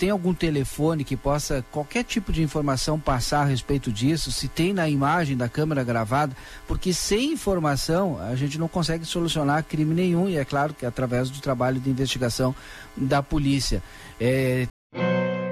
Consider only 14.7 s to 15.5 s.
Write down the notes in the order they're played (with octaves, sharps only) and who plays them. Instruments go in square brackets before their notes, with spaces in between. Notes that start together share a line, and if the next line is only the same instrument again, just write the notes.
[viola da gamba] B2 F#3 C5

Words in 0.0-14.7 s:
tem algum telefone que possa qualquer tipo de informação passar a respeito disso, se tem na imagem da câmera gravada, porque sem informação a gente não consegue solucionar crime nenhum e é claro que através do trabalho de investigação da polícia. É,